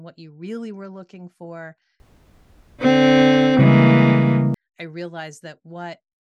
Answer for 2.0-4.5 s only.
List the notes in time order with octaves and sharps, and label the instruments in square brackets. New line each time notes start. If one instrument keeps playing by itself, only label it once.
[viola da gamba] D3 C4
[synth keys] C#3 G3 [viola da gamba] E3 G#3 A#3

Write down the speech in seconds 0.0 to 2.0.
what you really were looking for,